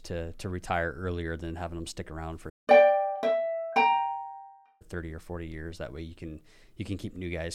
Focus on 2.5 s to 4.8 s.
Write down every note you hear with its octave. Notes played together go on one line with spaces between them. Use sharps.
D5 G5
E5
G5 A#5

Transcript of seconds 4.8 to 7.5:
30 or 40 years that way you can you can keep new guys